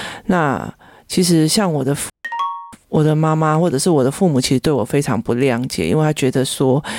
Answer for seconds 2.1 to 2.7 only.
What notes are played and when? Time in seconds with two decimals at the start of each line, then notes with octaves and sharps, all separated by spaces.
2.25 A#6
2.32 A#5
2.39 C#6